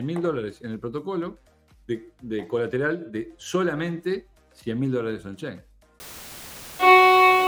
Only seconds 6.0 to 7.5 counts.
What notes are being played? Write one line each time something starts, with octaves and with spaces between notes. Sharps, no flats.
F#4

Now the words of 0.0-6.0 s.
mil dólares en el protocolo de, colateral de solamente 100 mil dólares on-chain.